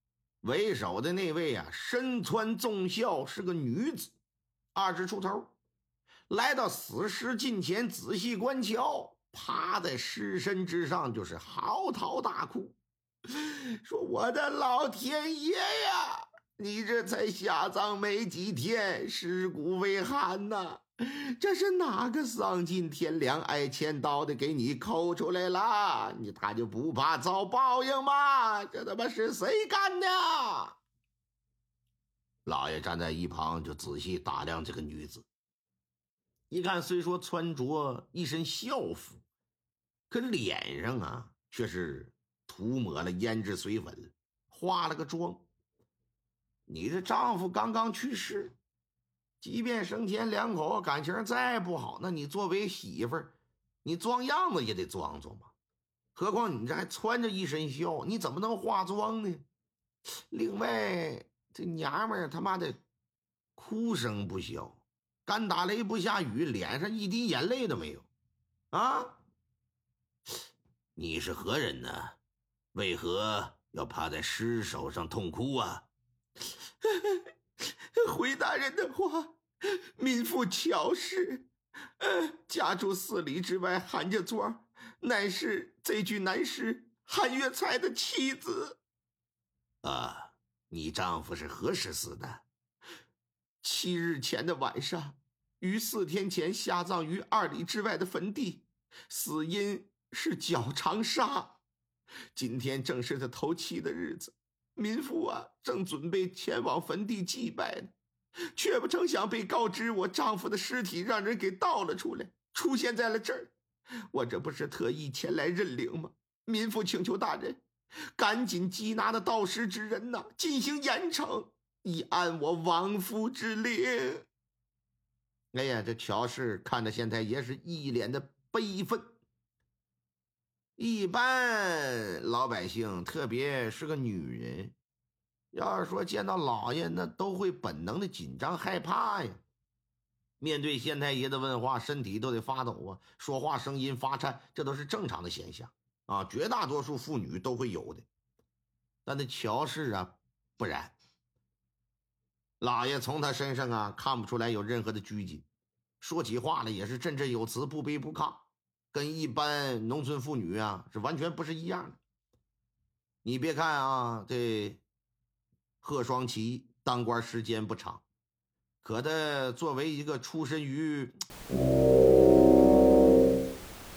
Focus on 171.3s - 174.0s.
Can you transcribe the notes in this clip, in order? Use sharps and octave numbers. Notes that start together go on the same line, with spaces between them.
C2 F#3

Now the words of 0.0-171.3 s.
为首的那位啊，身穿重孝，是个女子，二十出头，来到死尸近前，仔细观瞧，趴在尸身之上，就是嚎啕大哭，说：“我的老天爷呀！你这才下葬没几天，尸骨未寒呐！这是哪个丧尽天良、爱千刀的给你抠出来了？你他就不怕遭报应吗？这他妈是谁干的？老爷站在一旁就仔细打量这个女子，一看虽说穿着一身校服，可脸上啊却是涂抹了胭脂水粉，化了个妆。你的丈夫刚刚去世。即便生前两口感情再不好，那你作为媳妇儿，你装样子也得装装吧。何况你这还穿着一身孝，你怎么能化妆呢？另外，这娘们儿他妈的哭声不小，干打雷不下雨，脸上一滴眼泪都没有。啊，你是何人呢？为何要趴在尸首上痛哭啊？回大人的话，民妇乔氏，呃，家住四里之外韩家庄，乃是这具男尸韩月才的妻子。啊，你丈夫是何时死的？七日前的晚上，于四天前下葬于二里之外的坟地，死因是脚长杀。今天正是他头七的日子，民妇啊，正准备前往坟地祭拜呢。却不成想被告知我丈夫的尸体让人给盗了出来，出现在了这儿。我这不是特意前来认领吗？民妇请求大人赶紧缉拿那盗尸之人呐，进行严惩，以安我亡夫之灵。哎呀，这乔氏看着县太爷是一脸的悲愤。一般老百姓，特别是个女人。要是说见到老爷，那都会本能的紧张害怕呀。面对县太爷的问话，身体都得发抖啊，说话声音发颤，这都是正常的现象啊，绝大多数妇女都会有的。但那乔氏啊，不然。老爷从他身上啊看不出来有任何的拘谨，说起话来也是振振有词，不卑不亢，跟一般农村妇女啊是完全不是一样的。你别看啊，这。贺双奇当官时间不长，可他作为一个出身于